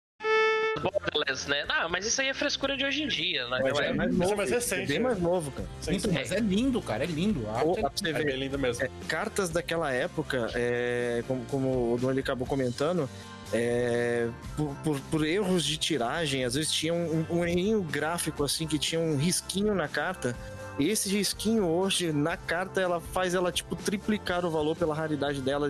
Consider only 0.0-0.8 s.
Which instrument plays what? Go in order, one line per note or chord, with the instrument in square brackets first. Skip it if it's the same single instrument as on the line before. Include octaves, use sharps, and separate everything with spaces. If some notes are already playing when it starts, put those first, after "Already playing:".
[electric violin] A4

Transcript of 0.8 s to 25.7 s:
as borderless, né? Não, mas isso aí é frescura de hoje em dia, né? Mas é mais é novo, mais recente, bem né? mais novo, cara. Então, mas é lindo, cara, é lindo. A arte pra você É ver, bem lindo mesmo. É, cartas daquela época, é, como, como o Dom ele acabou comentando, é, por, por- por erros de tiragem, às vezes tinha um, um errinho gráfico assim que tinha um risquinho na carta. Esse risquinho hoje na carta ela faz ela tipo triplicar o valor pela raridade dela